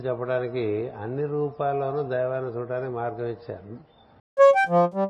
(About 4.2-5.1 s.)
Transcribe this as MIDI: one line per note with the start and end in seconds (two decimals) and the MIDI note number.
4.39 4.50 73
4.55 4.64 79
4.69 4.85 53
4.94 5.04 55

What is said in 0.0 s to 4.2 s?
చెప్పడానికి అన్ని రూపాల్లోనూ దైవాన్ని చూడడానికి మార్గం ఇచ్చారు.